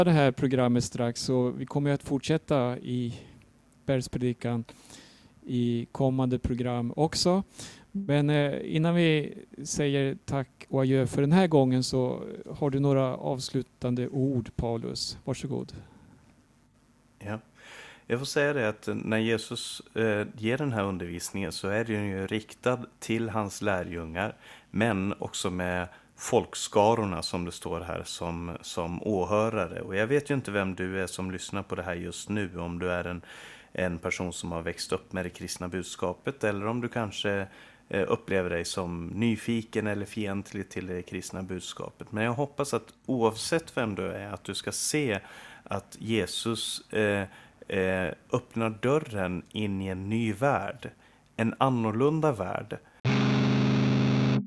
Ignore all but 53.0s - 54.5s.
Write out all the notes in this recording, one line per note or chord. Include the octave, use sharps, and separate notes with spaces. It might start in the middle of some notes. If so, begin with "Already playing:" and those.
C3 G#3